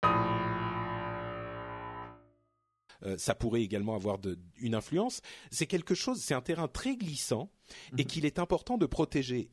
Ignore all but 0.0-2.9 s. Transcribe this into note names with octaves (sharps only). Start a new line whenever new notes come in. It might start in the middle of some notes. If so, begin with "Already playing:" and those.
A#1 A2 D#6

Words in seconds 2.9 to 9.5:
ça pourrait également avoir de, une influence. C'est quelque chose, c'est un terrain très glissant et qu'il est important de protéger.